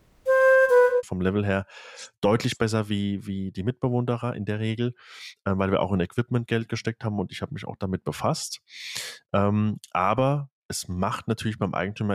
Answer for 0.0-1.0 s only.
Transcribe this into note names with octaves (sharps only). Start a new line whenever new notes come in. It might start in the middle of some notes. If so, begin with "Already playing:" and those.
C5
B4